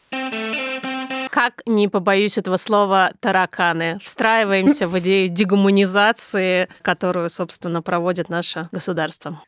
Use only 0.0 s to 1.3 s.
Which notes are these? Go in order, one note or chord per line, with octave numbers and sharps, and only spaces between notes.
C4
A3
D4
C4
C4
C4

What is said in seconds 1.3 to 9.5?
Как не побоюсь этого слова тараканы. Встраиваемся в идею дегуманизации, которую, собственно, проводит наше государство.